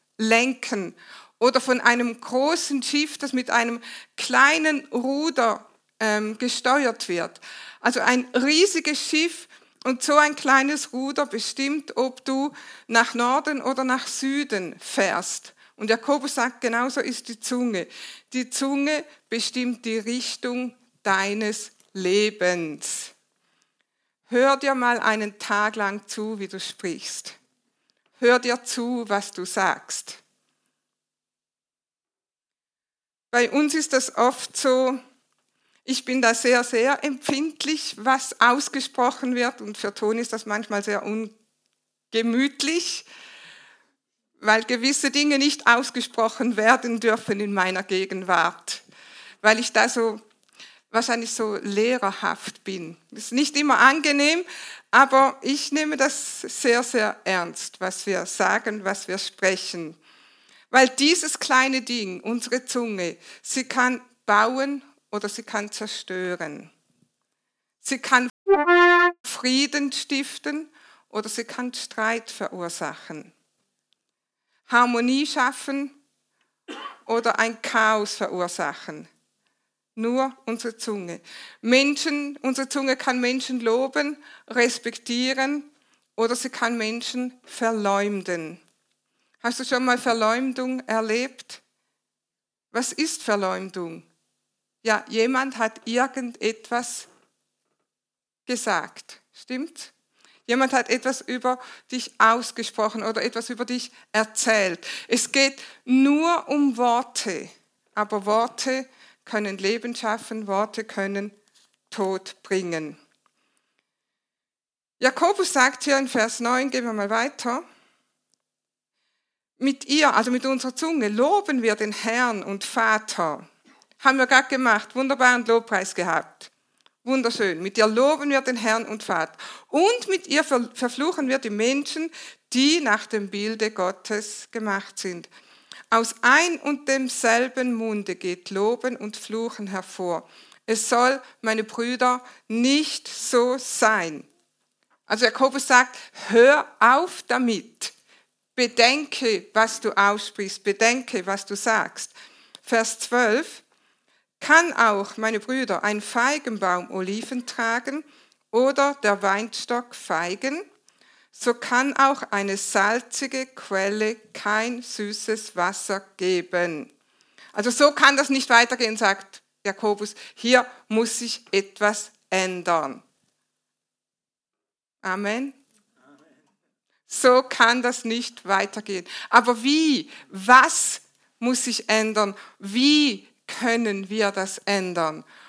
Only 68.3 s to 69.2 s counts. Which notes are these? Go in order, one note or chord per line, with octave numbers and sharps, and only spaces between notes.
G4
D4
F4